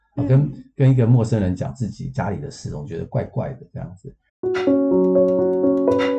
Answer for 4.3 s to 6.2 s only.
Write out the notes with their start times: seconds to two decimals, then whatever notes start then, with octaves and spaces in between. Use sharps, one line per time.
4.43 F#4
4.67 C#4
4.91 F#3
5.15 C#5
5.39 F#4
5.63 C#4
5.88 B4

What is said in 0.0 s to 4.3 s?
啊，跟跟一个陌生人讲自己家里的事，总觉得怪怪的这样子。